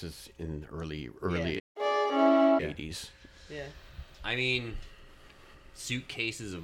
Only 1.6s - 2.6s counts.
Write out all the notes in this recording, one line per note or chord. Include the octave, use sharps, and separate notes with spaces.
G#4 D5
C#4 E4